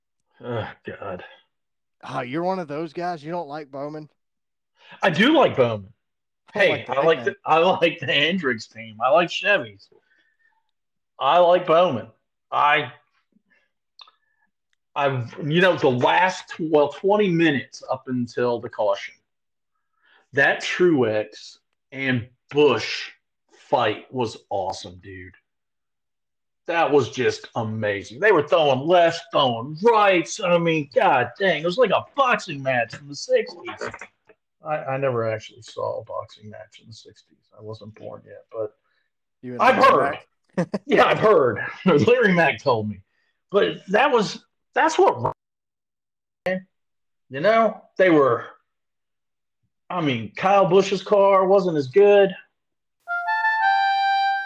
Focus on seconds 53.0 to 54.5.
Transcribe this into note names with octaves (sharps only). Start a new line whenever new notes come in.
F5
A5
A5
G5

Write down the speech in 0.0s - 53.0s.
oh, God. Oh, you're one of those guys. You don't like Bowman. I do like Bowman. Hey, I like the I like the Hendricks team. I like Chevys. I like Bowman. I I've you know the last well 20 minutes up until the caution. That Truex and Busch fight was awesome, dude. that was just amazing. They were throwing lefts, throwing rights. I mean, god dang, it was like a boxing match from the '60s. I, I never actually saw a boxing match in the '60s. I wasn't born yet, but You I've heard. Yeah, I've heard. Larry Mac told me, but that was that's what you know. They were. I mean, Kyle Busch's car wasn't as good,